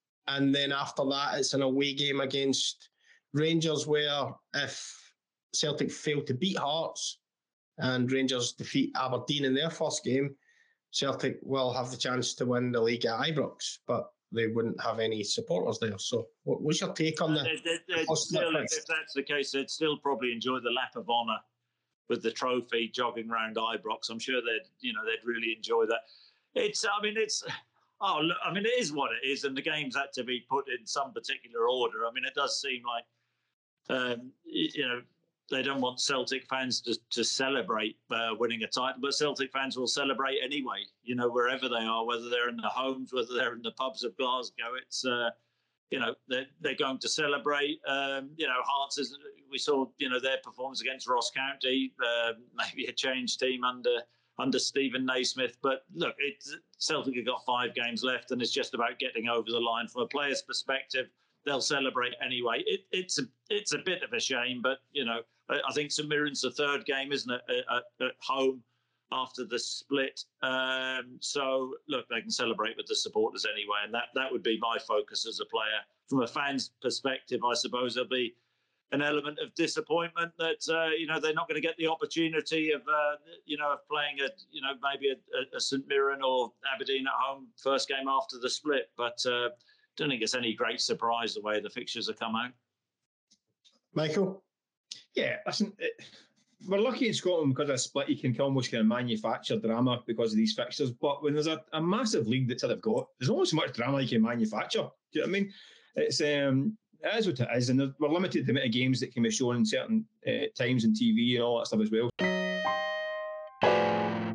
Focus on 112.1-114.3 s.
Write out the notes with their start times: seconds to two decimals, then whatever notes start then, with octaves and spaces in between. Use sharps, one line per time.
112.20 F#3 D#5 B6
112.65 G5 C6
113.63 A2 F3 F#4 G#4 B4 C5 D5 G#5